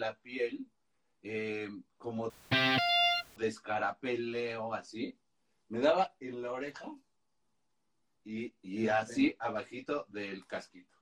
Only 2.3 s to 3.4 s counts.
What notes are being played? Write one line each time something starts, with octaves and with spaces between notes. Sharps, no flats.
C3 G4
F5